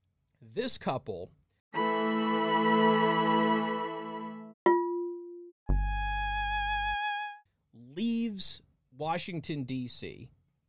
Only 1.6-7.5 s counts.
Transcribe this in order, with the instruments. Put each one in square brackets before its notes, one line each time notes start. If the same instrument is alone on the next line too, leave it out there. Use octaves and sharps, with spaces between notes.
[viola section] E3 A3 A4 E5 B5
[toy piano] F4
[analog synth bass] G1 [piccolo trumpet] G#5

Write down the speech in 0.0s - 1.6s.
this couple